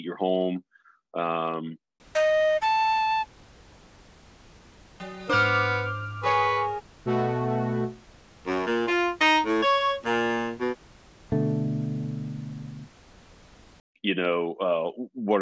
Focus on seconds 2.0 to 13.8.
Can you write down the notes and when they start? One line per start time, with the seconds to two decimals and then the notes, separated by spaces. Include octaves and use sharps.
2.15 D#5
2.62 A5
5.00 F#3
5.29 G#2 B3 D4 C5 D6 F6
6.23 G#4 A#4 B4 C#5 G#5 C#6
7.05 B2 A3 F#4
8.47 F#2
8.66 A#2
8.87 F4
9.20 D#4
9.46 A2
9.62 C#5
10.04 A#2
10.59 B2
11.32 B2 D3 A3